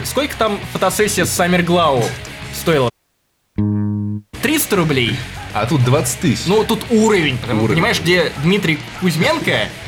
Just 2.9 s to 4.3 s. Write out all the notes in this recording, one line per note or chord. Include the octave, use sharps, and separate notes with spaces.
G#2